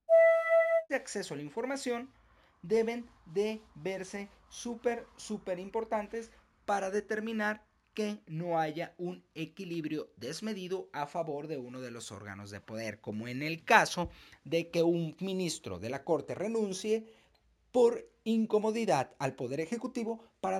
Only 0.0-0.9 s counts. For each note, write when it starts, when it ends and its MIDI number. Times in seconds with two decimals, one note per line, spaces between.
0.09 0.77 76